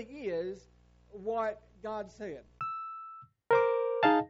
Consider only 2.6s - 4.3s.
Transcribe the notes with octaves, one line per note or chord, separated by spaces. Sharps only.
E6
A#4 C5 D6
D#4 G#4 D#5 F5 A5